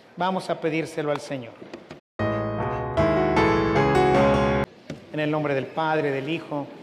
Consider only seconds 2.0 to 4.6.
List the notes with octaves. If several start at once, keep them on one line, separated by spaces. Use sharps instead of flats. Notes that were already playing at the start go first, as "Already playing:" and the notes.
A1 A2 G#3 D#5
C#2 B2 G#3
D#2 D#3 G#3 E4
F#4
B1 A2 E3 G#3 A4
C#2 C#3 E3 G#4
F#4
C#2 B2 G#3 C#4
C#4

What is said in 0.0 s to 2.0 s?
Vamos a pedírselo al Señor.